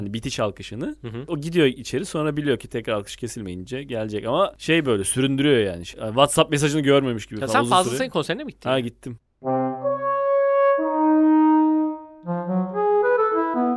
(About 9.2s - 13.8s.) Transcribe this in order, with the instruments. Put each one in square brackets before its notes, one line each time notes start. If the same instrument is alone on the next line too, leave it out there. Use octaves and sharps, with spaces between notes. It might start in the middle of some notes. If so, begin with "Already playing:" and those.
[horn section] C3
C#5
D#4
[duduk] F3
F#3
G#4
B4
A4
E4
B3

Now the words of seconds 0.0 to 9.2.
Hani bitiş alkışını. Hı hı. O gidiyor içeri sonra biliyor ki tekrar alkış kesilmeyince gelecek ama şey böyle süründürüyor yani. WhatsApp mesajını görmemiş gibi Ya sen fazla sayın konserine mi gittin? Ha gittim.